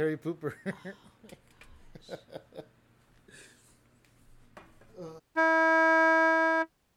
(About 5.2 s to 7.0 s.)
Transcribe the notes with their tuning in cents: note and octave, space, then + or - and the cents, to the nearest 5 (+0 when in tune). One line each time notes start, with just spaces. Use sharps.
E4 -30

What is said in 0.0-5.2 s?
Harry Pooper. Uh,